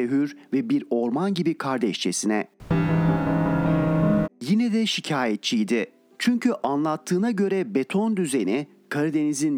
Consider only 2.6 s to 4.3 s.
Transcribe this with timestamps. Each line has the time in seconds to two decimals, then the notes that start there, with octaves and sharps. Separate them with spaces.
2.71 G2 E3
2.89 G#2 E3
3.08 G2 C#4
3.27 G#2 E3
3.46 C#3 E3
3.64 D#3 E3
3.84 E3
4.03 G#3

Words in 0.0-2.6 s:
hür ve bir orman gibi kardeşçesine.